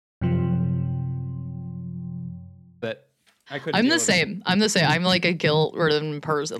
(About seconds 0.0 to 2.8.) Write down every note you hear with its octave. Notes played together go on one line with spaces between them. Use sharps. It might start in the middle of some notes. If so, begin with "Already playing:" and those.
F#2 C3 F3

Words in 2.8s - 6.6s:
with it. I couldn't. I'm the with it. same. I'm the same. I'm like a guilt-ridden person.